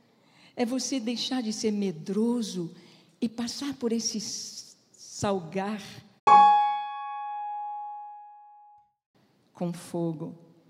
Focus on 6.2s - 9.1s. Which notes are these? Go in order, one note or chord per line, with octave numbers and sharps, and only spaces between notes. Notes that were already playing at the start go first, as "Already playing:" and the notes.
G#5 C#6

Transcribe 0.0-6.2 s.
É você deixar de ser medroso e passar por esse salgar